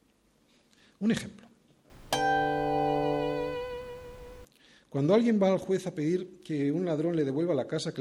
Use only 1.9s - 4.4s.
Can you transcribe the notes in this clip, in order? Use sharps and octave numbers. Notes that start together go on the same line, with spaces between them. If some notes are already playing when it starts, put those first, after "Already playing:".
D3 B4 G5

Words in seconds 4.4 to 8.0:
Cuando alguien va al juez a pedir que un ladrón le devuelva la casa que